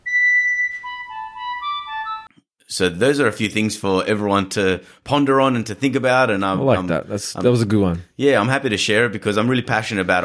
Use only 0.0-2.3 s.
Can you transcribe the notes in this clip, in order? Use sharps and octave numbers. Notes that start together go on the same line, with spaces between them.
B6
B5
A5
B5
D6
A5
E6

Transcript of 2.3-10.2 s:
so those are a few things for everyone to ponder on and to think about. And I'm, I like I'm- that. That's that was a good one. yeah, I'm happy to share it because I'm really passionate about.